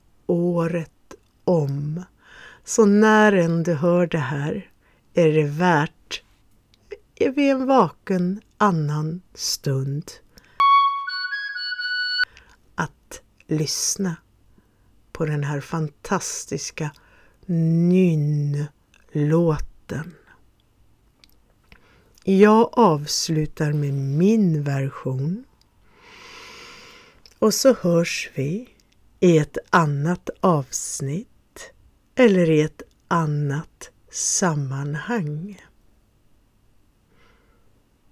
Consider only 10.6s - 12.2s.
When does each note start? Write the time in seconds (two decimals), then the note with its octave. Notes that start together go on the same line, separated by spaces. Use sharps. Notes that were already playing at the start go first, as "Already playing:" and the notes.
Already playing: C#6
11.07 F#6
11.31 G#6
11.54 F#6
11.78 F#6